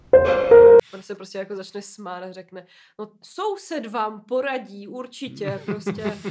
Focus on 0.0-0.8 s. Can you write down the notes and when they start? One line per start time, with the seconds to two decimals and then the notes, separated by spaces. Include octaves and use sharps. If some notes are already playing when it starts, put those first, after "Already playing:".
0.13 C5
0.51 A#4